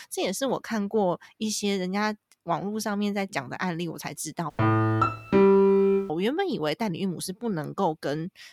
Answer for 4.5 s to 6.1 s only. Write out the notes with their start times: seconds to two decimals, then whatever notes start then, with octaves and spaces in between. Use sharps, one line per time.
4.59 A2
5.02 E6
5.33 G3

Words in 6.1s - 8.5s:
我原本以为代理孕母是不能够跟